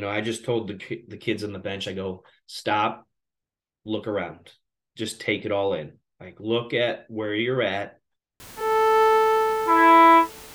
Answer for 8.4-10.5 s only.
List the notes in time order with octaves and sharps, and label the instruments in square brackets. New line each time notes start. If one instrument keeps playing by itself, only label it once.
[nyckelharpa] A4
[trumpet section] E4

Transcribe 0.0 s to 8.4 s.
know, I just told the the kids on the bench, I go, stop, look around, just take it all in. Like, look at where you're at.